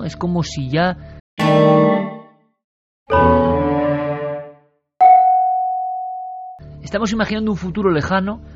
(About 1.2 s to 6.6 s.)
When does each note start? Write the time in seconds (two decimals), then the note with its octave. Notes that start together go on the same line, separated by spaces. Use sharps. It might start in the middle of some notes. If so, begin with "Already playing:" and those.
1.39 D#3 G3 A3 D4
3.10 E2 B2 C#4 A4 C#5 B5
3.49 D3
5.01 F5 F#5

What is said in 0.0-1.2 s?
Es como si ya